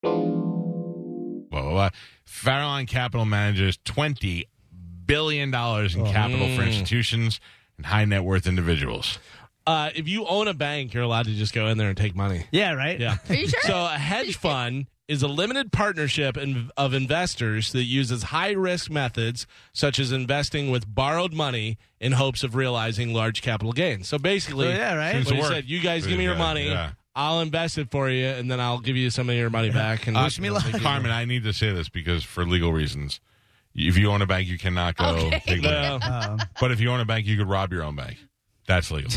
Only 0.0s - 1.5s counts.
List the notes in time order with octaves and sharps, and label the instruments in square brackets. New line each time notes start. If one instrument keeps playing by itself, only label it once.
[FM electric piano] E3 F3 G#3 B3 D4 F4